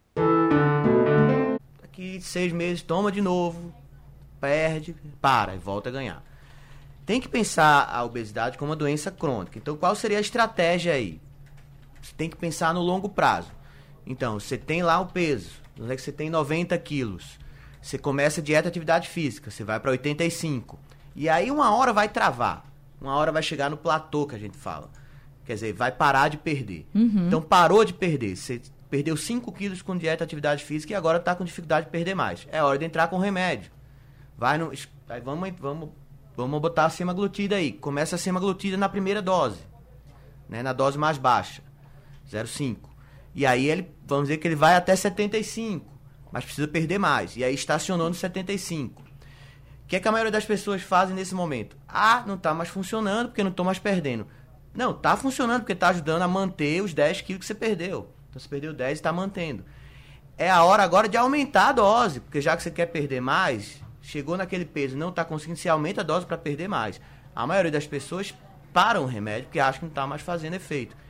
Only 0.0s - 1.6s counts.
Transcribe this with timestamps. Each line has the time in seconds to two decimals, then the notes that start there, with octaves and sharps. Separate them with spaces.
0.17 E3 A4
0.50 D3 D4
0.84 B2 A3
1.06 D3
1.18 A3
1.29 C4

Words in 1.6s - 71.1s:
Daqui seis meses, toma de novo, perde, para e volta a ganhar. Tem que pensar a obesidade como uma doença crônica. Então, qual seria a estratégia aí? Você tem que pensar no longo prazo. Então, você tem lá o peso, não é que você tem 90 quilos. Você começa dieta atividade física, você vai para 85. E aí uma hora vai travar. Uma hora vai chegar no platô que a gente fala. Quer dizer, vai parar de perder. Uhum. Então parou de perder. Você perdeu 5 quilos com dieta atividade física e agora está com dificuldade de perder mais. É hora de entrar com remédio. Vai no. Vamos, vamos, vamos botar a semaglutida aí. Começa a semaglutida na primeira dose. Né, na dose mais baixa. 0,5. E aí ele, vamos dizer que ele vai até 75 mas precisa perder mais. E aí estacionou no 75. O que, é que a maioria das pessoas fazem nesse momento? Ah, não está mais funcionando porque não estou mais perdendo. Não, tá funcionando porque tá ajudando a manter os 10 quilos que você perdeu. Então você perdeu 10 e está mantendo. É a hora agora de aumentar a dose, porque já que você quer perder mais, chegou naquele peso, não está conseguindo, se aumenta a dose para perder mais. A maioria das pessoas param o remédio porque acham que não está mais fazendo efeito.